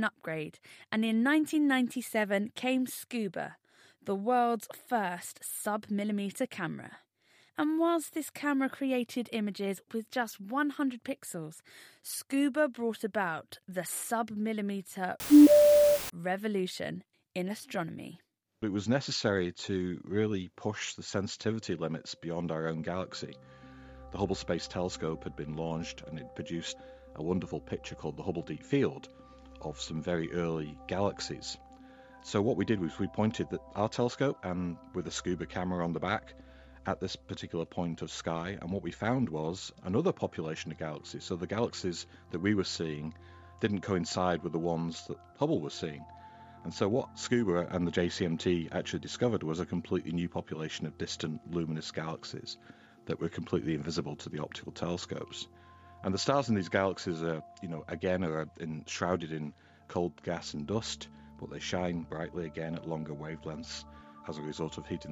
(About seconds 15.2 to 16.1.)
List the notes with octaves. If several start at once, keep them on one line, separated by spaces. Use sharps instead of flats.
D4
D5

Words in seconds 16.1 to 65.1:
revolution in astronomy. It was necessary to really push the sensitivity limits beyond our own galaxy. The Hubble Space Telescope had been launched and it produced a wonderful picture called the Hubble Deep Field of some very early galaxies. So what we did was we pointed our telescope and with a scuba camera on the back at this particular point of sky, and what we found was another population of galaxies. So the galaxies that we were seeing didn't coincide with the ones that Hubble was seeing. And so what Scuba and the JCMT actually discovered was a completely new population of distant luminous galaxies that were completely invisible to the optical telescopes. And the stars in these galaxies are, you know, again are in, shrouded in cold gas and dust, but they shine brightly again at longer wavelengths as a result of heating